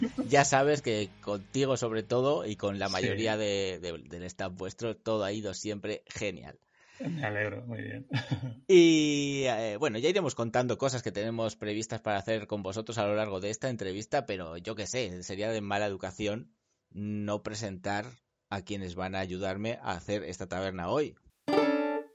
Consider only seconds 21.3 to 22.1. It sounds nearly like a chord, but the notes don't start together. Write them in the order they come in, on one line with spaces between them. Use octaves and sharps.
D4 G4 A4 C#4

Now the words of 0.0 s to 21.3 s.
ya sabes que contigo sobre todo y con la mayoría de, de- del staff vuestro todo ha ido siempre genial. Me alegro, muy bien. Y eh, bueno, ya iremos contando cosas que tenemos previstas para hacer con vosotros a lo largo de esta entrevista, pero yo qué sé, sería de mala educación no presentar a quienes van a ayudarme a hacer esta taberna hoy.